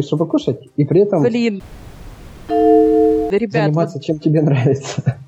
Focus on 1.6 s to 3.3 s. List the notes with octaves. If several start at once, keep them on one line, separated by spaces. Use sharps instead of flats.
D#4 A4 F5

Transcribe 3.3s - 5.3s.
ребят, заниматься чем тебе нравится?